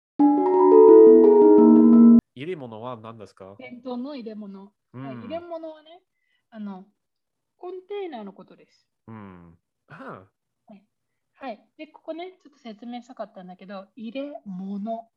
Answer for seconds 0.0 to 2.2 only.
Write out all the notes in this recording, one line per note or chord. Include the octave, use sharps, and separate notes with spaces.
D4 G#5
F#4
A#5
F#4
B5
A4
E4
B3
G#4 A#5
D#4
A#3
A#3
A#3